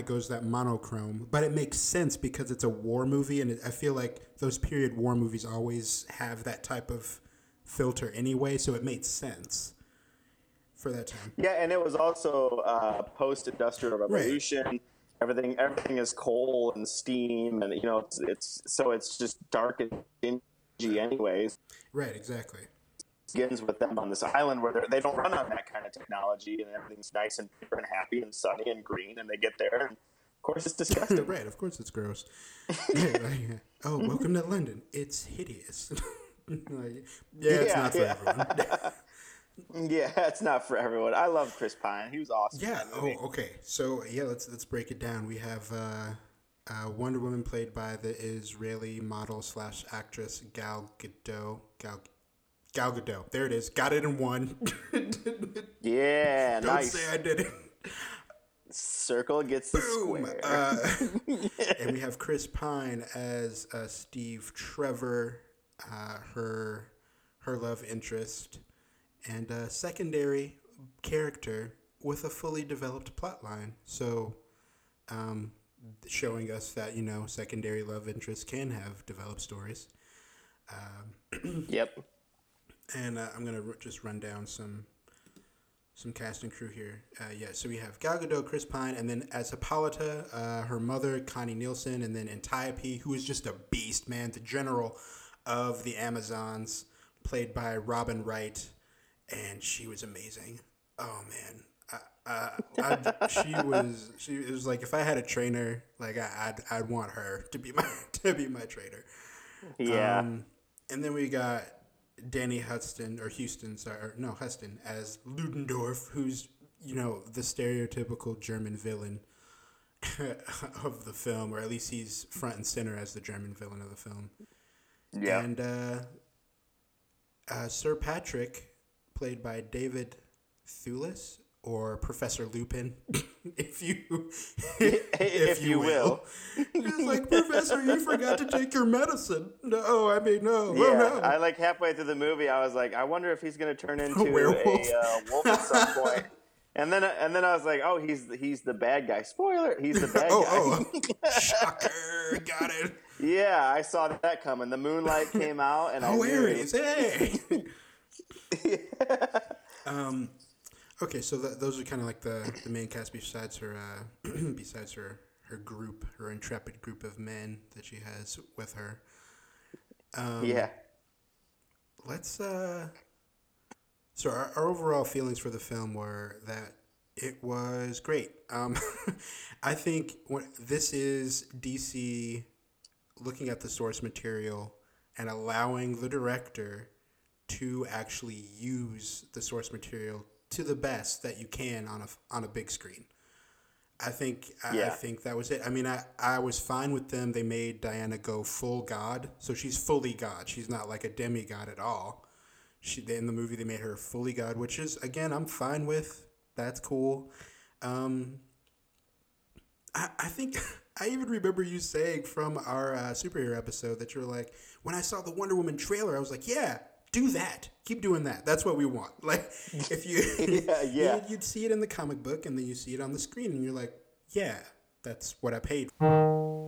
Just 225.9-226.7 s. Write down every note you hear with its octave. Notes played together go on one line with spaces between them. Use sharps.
D#3